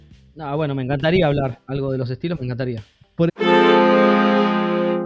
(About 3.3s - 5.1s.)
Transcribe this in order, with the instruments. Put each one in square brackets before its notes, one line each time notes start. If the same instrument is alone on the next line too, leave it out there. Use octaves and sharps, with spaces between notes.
[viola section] F3 G#3 C4 A4
G#4